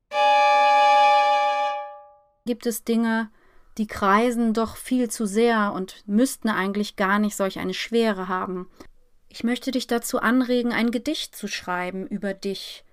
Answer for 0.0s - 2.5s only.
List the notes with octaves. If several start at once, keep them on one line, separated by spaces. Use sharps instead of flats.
D5 G#5